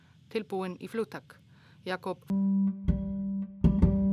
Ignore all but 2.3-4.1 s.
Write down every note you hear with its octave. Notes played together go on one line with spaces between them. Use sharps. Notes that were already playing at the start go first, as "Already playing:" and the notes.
Already playing: G3
G3
G3
G3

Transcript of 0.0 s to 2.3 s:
tilbúin í flugtakk. Jakob